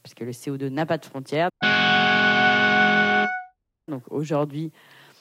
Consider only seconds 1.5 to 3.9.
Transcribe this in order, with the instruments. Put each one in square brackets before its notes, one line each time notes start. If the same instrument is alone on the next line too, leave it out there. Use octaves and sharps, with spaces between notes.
[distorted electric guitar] G#3 F#4 [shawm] F#5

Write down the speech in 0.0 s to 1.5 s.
Parce que le CO2 n'a pas de frontières.